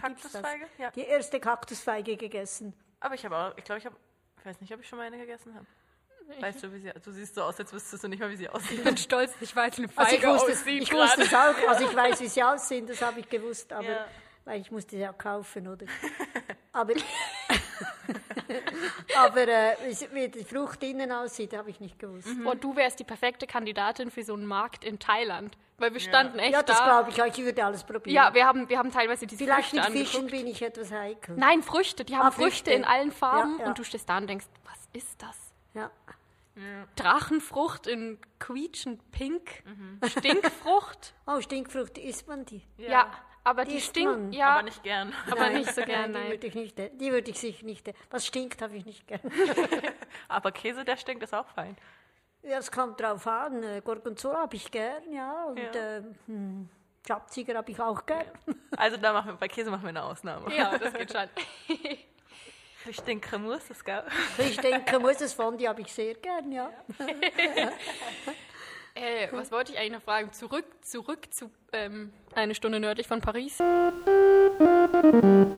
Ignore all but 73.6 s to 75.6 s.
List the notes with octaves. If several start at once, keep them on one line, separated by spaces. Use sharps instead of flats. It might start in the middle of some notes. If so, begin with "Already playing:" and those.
Already playing: F4
G4
D#4
F4
F4
D#4
A#3
G3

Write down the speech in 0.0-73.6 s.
Kaktusfeige? Ja. Die erste Kaktusfeige gegessen. Aber ich habe auch, ich glaube, ich habe, ich weiß nicht, ob ich schon mal eine gegessen habe. Weißt du, wie sie, du siehst so aus, als wüsstest du nicht mal, wie sie aussieht. Ich bin stolz, ich weiß eine Also ich Feige wusste, ich wusste es auch, also ich weiß, wie sie aussehen, das habe ich gewusst, aber, Ja. weil ich musste sie ja kaufen, oder? Aber, aber äh, wie- wie die Frucht innen aussieht, habe ich nicht gewusst. Und du wärst die perfekte Kandidatin für so einen Markt in Thailand. Weil wir standen echt Ja, das da. glaube ich, ich würde alles probieren. Ja, wir haben, wir haben teilweise diese Vielleicht Früchte mit Fischen angeguckt. bin ich etwas heikel. Nein, Früchte. Die haben Ah, Früchte. Früchte. in allen Farben. Ja, ja. Und du stehst da und denkst, was ist das? Ja. Drachenfrucht in quietschend pink. Mhm. Stinkfrucht. Oh, Stinkfrucht, isst man die? Ja. aber Die die, stinkt. Ja, Aber nicht gern. aber nicht so gern, Die nein. würde ich nicht, äh, die würde ich sicher nicht. äh, Was stinkt, habe ich nicht gern. Aber Käse, der stinkt, ist auch fein. Ja, es kommt drauf an. äh, Gorgonzola habe ich gern, ja. Und Ja. äh, hm, Schabziger habe ich auch gern. Also da machen wir, bei Käse machen wir eine Ausnahme. Ja, das geht schon. Ich denke, Cremous ist geil. Ich denke, muss es Fondue habe ich sehr gern, ja. Äh, was wollte ich eigentlich noch fragen? Zurück, zurück zu ähm, eine Stunde nördlich von Paris.